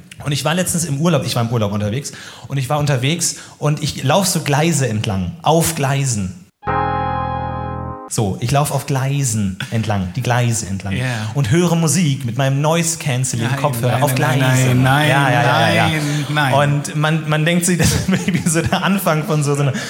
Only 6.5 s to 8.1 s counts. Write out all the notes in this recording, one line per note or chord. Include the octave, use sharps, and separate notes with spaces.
E1 G#3 C4 D#4 G#5